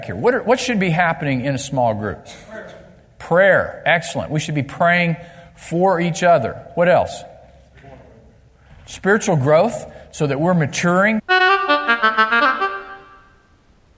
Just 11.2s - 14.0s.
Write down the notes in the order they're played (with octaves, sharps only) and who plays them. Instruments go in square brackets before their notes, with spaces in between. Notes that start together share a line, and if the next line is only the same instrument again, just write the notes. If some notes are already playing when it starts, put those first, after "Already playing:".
[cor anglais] F#4
F#4
G4
D4
A#3
A3
A3
A#3
D4
C4
G4